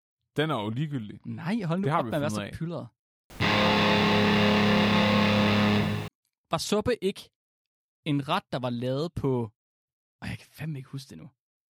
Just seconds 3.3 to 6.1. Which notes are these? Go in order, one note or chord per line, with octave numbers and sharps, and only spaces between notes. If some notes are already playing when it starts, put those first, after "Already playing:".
G#2 F3